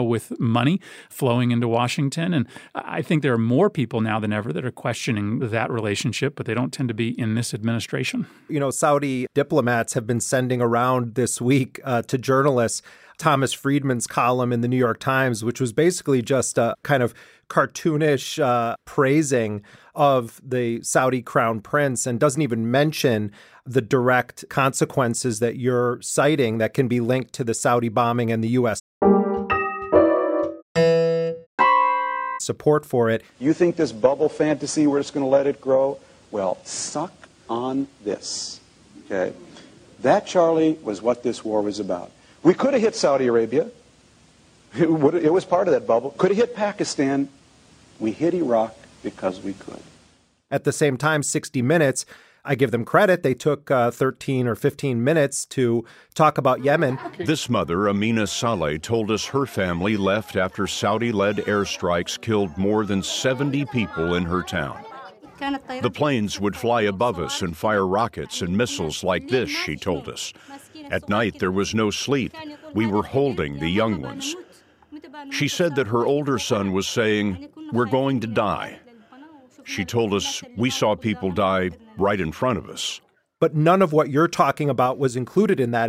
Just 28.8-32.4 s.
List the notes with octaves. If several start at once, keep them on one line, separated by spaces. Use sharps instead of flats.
G3 G#3 A#3 G4
G4 D#6 A#6 E7
D#4 E4 F#4 B4 C#5 D5
E3
C5 B5 C#6